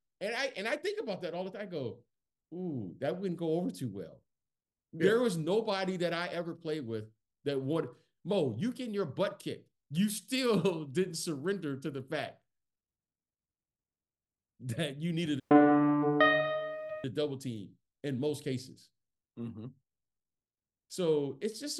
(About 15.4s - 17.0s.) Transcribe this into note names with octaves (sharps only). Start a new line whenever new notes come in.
D3
D#5